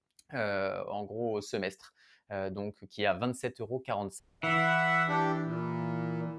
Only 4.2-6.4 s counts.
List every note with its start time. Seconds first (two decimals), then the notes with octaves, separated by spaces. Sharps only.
4.43 E3 E5 F#5
5.08 D4 G4
5.45 A#2